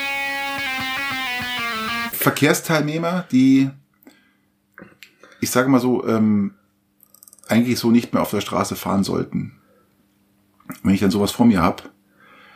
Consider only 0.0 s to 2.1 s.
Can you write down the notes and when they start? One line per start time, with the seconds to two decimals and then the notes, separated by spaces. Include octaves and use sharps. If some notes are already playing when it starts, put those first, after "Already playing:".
Already playing: C#4
0.58 C#4
0.66 C4
0.80 C4
0.96 C#4
1.11 C4
1.27 B3
1.42 B3
1.57 A#3
1.73 A3
1.88 A#3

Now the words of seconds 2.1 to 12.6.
Verkehrsteilnehmer, die, ich sage mal so, ähm, eigentlich so nicht mehr auf der Straße fahren sollten. wenn ich dann sowas vor mir hab,